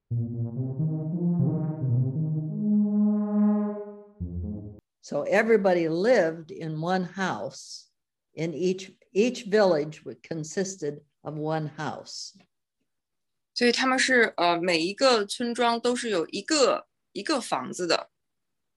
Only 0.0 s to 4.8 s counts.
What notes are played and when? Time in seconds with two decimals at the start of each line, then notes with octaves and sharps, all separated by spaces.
0.11 A#2
0.33 A#2
0.56 C3
0.79 D#3
1.13 F3
1.39 C3
1.47 D#3
1.81 C3
1.89 A#2
1.96 C3
2.15 D#3
2.49 G#3
4.20 F2
4.43 G#2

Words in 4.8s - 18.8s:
So everybody lived in one house. In each each village consisted of one house. 所以他们是呃每一个村庄都是有一个一个房子的，